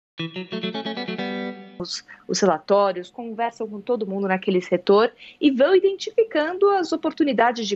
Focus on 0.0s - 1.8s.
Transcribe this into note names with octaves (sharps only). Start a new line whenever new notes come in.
E3
F#3
F#3 A3
F#3 A3
A3 C#4
A3 C#4
G3 B3
F#3 A3
G3 B3